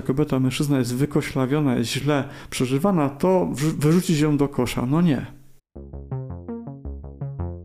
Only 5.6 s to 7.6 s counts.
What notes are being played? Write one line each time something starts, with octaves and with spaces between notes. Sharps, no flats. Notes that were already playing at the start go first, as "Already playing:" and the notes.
C#2
C#2
C3
F2
A#3
C#3
C#2
C#2
C#3
F2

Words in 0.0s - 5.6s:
kobieta-mężczyzna jest wykoślawiona, jest źle przeżywana, to wyrzucić ją do kosza. No nie,